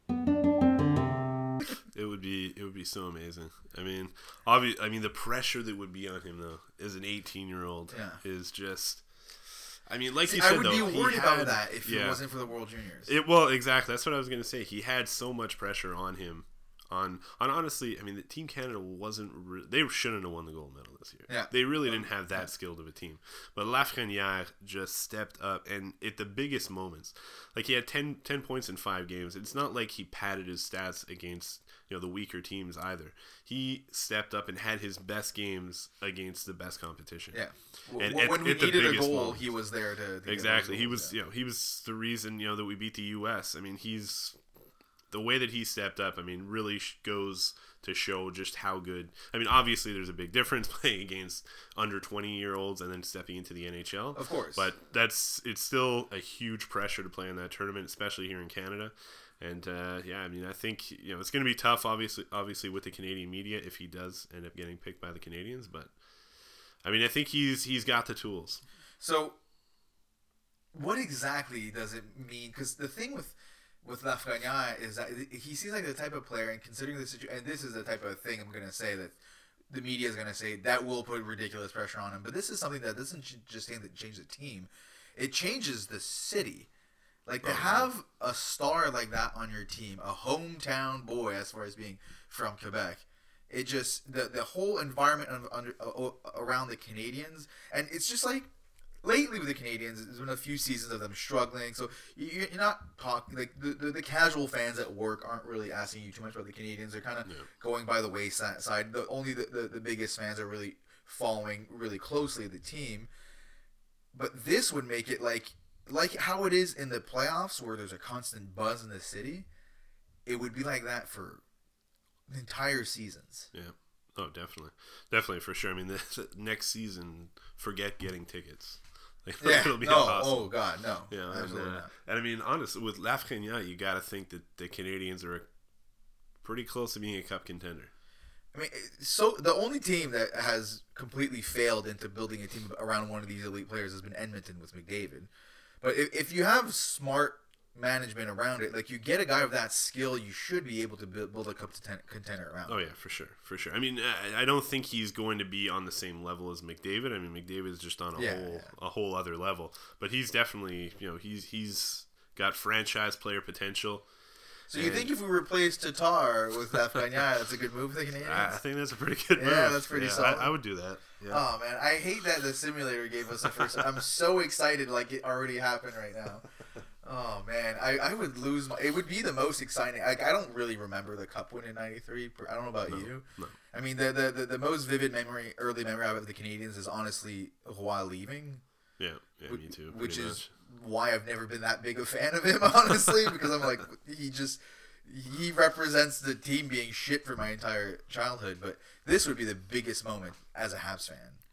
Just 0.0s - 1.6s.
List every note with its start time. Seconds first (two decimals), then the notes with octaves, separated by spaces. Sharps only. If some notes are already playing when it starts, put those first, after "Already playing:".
0.09 B3
0.27 D4
0.44 D4
0.61 C4
0.79 D3
0.96 C3